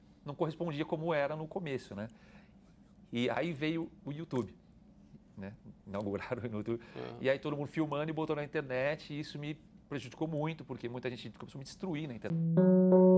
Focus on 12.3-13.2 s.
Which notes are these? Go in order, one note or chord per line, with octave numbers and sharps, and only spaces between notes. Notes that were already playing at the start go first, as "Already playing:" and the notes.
Already playing: E3
F#3
F#3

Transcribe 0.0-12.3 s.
não correspondia como era no começo, né? E aí veio o YouTube, né? Inauguraram o YouTube. Uhum. E aí todo mundo filmando e botou na internet, e isso me prejudicou muito, porque muita gente começou a me destruir na internet.